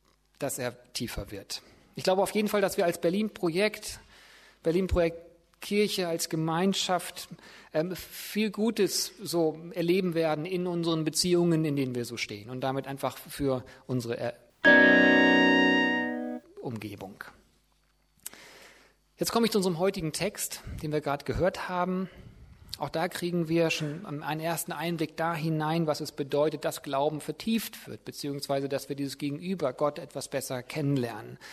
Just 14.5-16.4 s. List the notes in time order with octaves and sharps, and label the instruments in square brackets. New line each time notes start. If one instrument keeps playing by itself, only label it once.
[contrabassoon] F#2 [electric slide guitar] B3 D#4 [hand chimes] D5 G#6 [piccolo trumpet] A#5